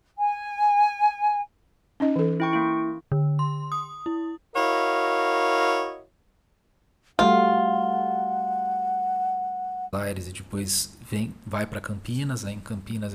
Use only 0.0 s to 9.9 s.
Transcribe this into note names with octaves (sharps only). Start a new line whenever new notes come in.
G#5
C#4 D#4 D#5
E3 A4
E4 G5 C#6
A#3 E4
D3
C6
D#6
E4
E4 F#4 A#4 C#5 D#5 F5
G3 A3 F4 F#4 F#5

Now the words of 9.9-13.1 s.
Aires e depois vem, vai para Campinas. Aí em Campinas